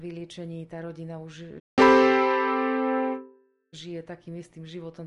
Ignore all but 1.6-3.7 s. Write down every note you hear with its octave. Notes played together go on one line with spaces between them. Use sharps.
C4 G4 A4 C5 B5